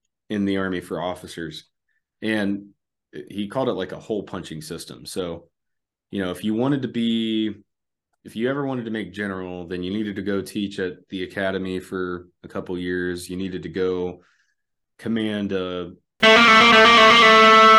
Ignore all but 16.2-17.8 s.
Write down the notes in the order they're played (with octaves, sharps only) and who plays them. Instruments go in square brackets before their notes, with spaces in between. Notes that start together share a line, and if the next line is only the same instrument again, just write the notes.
[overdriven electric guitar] A3
A#3
A3
A#3
A3
A#3
A3
A#3
A3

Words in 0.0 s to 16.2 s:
in the army for officers. And he called it like a hole punching system. So, you know, if you wanted to be if you ever wanted to make general, then you needed to go teach at the academy for a couple years. You needed to go command a